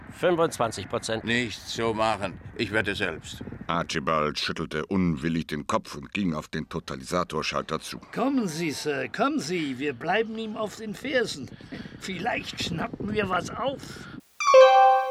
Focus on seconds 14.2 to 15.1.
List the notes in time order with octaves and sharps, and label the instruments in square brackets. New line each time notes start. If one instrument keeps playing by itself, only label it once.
[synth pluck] D6
C#6
C5
G5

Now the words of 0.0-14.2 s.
25 Prozent. Nicht so machen. Ich werde selbst. Archibald schüttelte unwillig den Kopf und ging auf den Totalisatorschalter zu. Kommen Sie, Sir, kommen Sie. Wir bleiben ihm auf den Fersen. Vielleicht schnappen wir was auf.